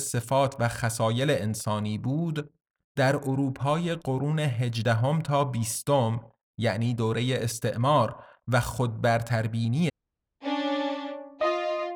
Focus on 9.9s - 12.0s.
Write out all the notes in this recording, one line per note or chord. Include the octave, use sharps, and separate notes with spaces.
C#4 D4
F4 D#5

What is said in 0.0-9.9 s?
صفات و خصایل انسانی بود در اروپای قرون هجدهم تا بیستم یعنی دوره استعمار و خودبرتربینی